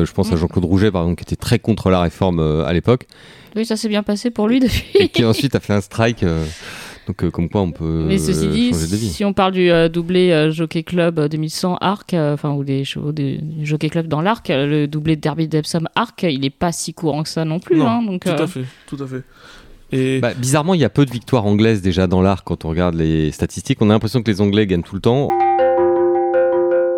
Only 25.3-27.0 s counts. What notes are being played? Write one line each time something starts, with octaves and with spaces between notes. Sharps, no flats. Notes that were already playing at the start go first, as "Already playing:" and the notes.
Already playing: F4 G5
G5
C5
F4
F4
G5
C5
F4
C5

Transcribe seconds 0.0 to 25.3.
je pense à. Jean-Claude Rouget, par exemple, qui était très contre la réforme euh, à l'époque, Oui, ça s'est bien passé pour lui depuis. et qui ensuite a fait un strike. euh, donc, euh, comme quoi, on peut Mais ceci euh, dit, si on parle du euh, doublé euh, Jockey Club euh, 2100 Arc, euh, enfin, ou des chevaux du Jockey Club dans l'arc, euh, le doublé de Derby d'Epsom Arc, il est pas si courant que ça non plus. Non, hein, donc, Tout euh, à fait, tout à fait. Et Bah, bizarrement, il y a peu de victoires anglaises déjà dans l'arc quand on regarde les statistiques. On a l'impression que les Anglais gagnent tout le temps.